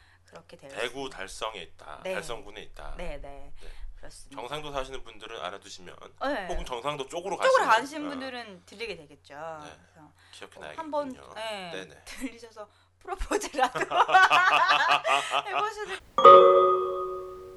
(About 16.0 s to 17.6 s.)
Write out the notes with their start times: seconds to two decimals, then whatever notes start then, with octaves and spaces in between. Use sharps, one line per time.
16.18 D6
16.24 F#4 A#4 C#5 C#6 D#6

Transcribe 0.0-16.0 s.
그렇게 되어 대구 있습니다. 달성에 있다. 네. 달성군에 있다. 네, 네. 네. 그렇습니다. 경상도 사시는 분들은 알아두시면 네. 혹은 경상도 쪽으로 가시는 쪽으로 가시는 어, 분들은 들리게 되겠죠. 네. 그래서 기억해놔야겠군요. 한번 네, 네네. 들리셔서 프로포즈라도 해보시는